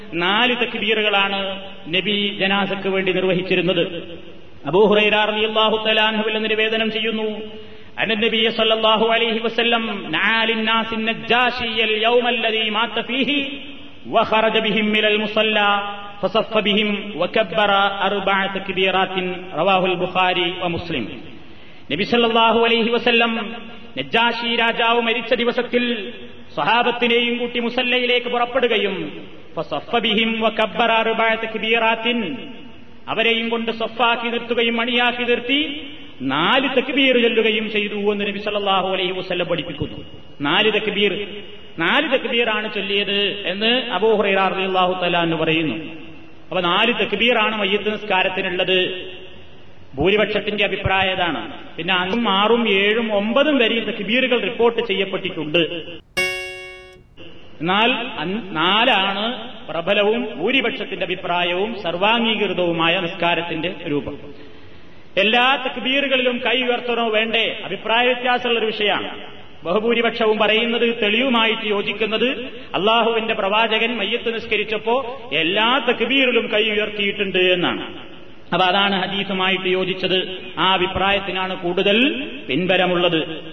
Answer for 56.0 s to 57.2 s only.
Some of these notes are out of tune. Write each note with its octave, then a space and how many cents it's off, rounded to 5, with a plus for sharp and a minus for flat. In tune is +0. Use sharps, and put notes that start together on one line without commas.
F#4 +0 C#5 +0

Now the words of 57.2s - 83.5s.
എന്നാൽ നാലാണ് പ്രബലവും ഭൂരിപക്ഷത്തിന്റെ അഭിപ്രായവും സർവാംഗീകൃതവുമായ നിസ്കാരത്തിന്റെ രൂപം. എല്ലാ തക്ബീറുകളിലും കൈ ഉയർത്തണോ വേണ്ടേ? അഭിപ്രായ വ്യത്യാസമുള്ള ഒരു വിഷയമാണ്. ബഹുഭൂരിപക്ഷവും പറയുന്നത് തെളിവുമായിട്ട് യോജിക്കുന്നത് അള്ളാഹുവിന്റെ പ്രവാചകൻ മയ്യത്ത് നിസ്കരിച്ചപ്പോ എല്ലാ തക്ബീറിലും കൈ ഉയർത്തിയിട്ടുണ്ട് എന്നാണ്. അപ്പൊ അതാണ് ഹദീസുമായിട്ട് യോജിച്ചത്. ആ അഭിപ്രായത്തിനാണ് കൂടുതൽ പിൻബലമുള്ളത്.